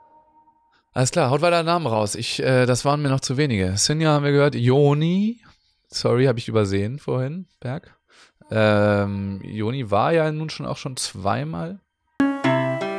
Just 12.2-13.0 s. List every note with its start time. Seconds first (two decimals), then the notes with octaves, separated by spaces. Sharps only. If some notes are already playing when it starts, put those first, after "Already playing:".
Already playing: C#4
12.44 C3 E4
12.81 G3